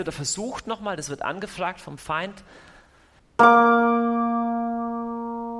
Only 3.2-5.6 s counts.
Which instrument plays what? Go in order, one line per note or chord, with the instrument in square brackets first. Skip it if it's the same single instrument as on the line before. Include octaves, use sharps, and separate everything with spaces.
[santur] A#3 D6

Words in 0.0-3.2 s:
wird er versucht nochmal, das wird angefragt vom Feind.